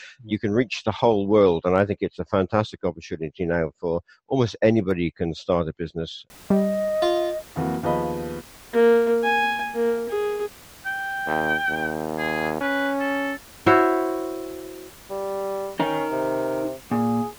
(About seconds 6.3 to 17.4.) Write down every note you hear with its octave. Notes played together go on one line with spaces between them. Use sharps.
G3 D#5
F4
F2 E3 F#3 A#3
D#2 F3 B3 G#4 D#5 B5
A#3
G#5
A#3
G#4
G5
D#2
D#2
G#4
C#4 B4
A4
E4 F#4 C5 C#5
G3
C#4 D#4 A#4
C3
A#2 G#4